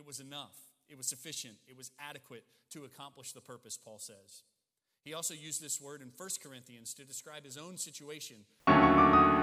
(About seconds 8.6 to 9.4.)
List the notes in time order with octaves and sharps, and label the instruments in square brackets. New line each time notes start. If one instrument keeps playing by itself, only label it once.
[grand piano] D#2 D3 F#3 A3 C#4 C#6
C#6
D6
D#6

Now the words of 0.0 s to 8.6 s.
was enough, it was sufficient, it was adequate to accomplish the purpose, Paul says. He also used this word in 1 Corinthians to describe his own situation